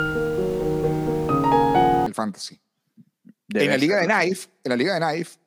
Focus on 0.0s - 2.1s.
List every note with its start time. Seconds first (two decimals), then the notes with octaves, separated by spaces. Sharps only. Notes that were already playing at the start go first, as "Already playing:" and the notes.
Already playing: D#3 F6
0.15 A#3
0.38 F#3
0.60 D#3
0.83 D#3
1.07 A#3
1.29 C#3 D#6
1.44 A#5
1.52 A#3 G#5
1.75 F3 F#5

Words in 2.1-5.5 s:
el fantasy. Debe en la liga ser. de Knife, en la liga de Knife